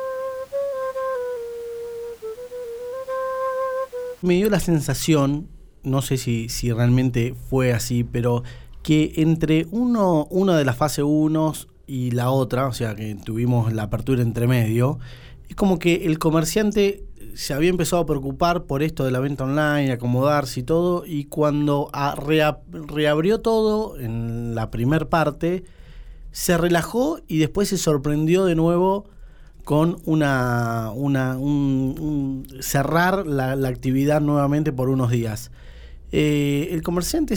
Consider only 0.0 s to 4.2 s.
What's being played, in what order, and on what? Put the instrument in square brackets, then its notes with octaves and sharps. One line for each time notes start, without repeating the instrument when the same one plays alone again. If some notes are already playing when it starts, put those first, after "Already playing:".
Already playing: [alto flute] C5
C#5
C5
C5
B4
A#4
A4
B4
B4
A#4
B4
C5
C5
B4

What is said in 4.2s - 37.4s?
me dio la sensación, no sé si, si realmente fue así, pero que entre uno, una de las fase 1 y la otra, o sea que tuvimos la apertura entre medio, es como que el comerciante se había empezado a preocupar por esto de la venta online, acomodarse y todo, y cuando reabrió todo en la primer parte, se relajó y después se sorprendió de nuevo con una, una un, cerrar la, la actividad nuevamente por unos días. Eh, el comerciante